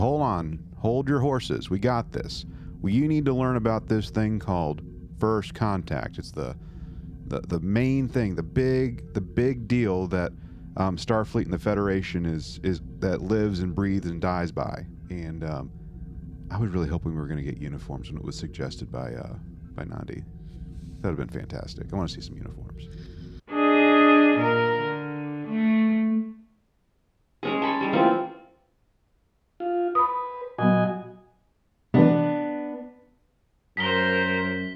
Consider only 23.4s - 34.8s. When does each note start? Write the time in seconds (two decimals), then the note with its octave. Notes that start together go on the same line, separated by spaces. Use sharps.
23.51 D4 G#4 D#5
24.37 A#2 A#4
24.80 D3
25.48 A3
27.43 G#3 C#4 G#4
27.62 A5 B5 C#6
27.81 G3 G#3
27.93 E3 A#3 C4 F4
29.60 F4
29.95 B4 B5 D#6
30.59 A#2 F#3 B3 F#4 D#5 G#5
31.94 C3 E3 B3 D4
33.77 F#2 A#4 C5 B6 G7